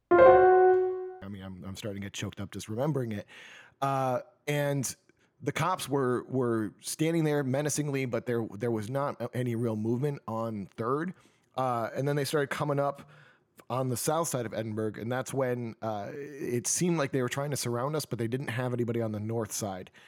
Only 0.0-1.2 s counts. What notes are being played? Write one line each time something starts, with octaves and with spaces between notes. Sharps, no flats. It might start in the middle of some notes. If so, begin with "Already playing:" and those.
F4
C5
F#4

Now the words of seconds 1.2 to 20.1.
I mean, I'm, I'm starting to get choked up just remembering it. And the cops were were standing there menacingly, but there there was not any real movement on third. And then they started coming up on the south side of Edinburgh, and that's when uh, it seemed like they were trying to surround us, but they didn't have anybody on the north side,